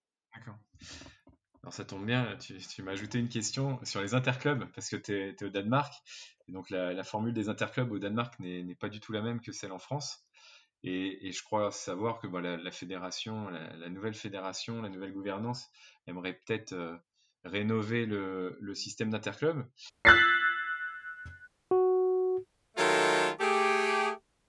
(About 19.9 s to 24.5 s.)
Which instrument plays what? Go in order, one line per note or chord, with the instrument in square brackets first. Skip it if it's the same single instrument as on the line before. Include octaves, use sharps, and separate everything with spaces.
[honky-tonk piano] E6 F#6 G#6 A6 B6 C7
[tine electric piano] F#4
[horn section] D#3 F#3 G#3 A3 F4 A4
A3 G4 G#4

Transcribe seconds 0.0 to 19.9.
D'accord. Alors ça tombe bien, tu, m'as ajouté une question sur les interclubs, parce que tu es, au Danemark. Et donc la, formule des interclubs au Danemark n'est pas du tout la même que celle en France. Et, je crois savoir que la, fédération, la, nouvelle fédération, la nouvelle gouvernance aimerait peut-être euh, rénover le, système d'interclub.